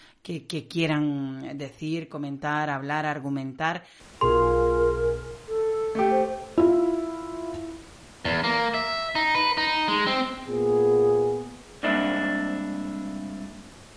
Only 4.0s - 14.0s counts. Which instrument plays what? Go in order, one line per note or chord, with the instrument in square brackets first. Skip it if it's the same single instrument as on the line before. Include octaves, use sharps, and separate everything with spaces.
[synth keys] B1 B2 G#4 [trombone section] F4 [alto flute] A#4 [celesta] C6
[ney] A4
[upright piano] A3 G4
[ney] C5
[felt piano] E4 F4
[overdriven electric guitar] E2
A#3
E5
D#4
B4
D#4
G#3
C4
[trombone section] A#2 B3 G#4
[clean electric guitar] C2 G#2 A#3 D4 E4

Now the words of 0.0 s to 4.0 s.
que, quieran decir, comentar, hablar, argumentar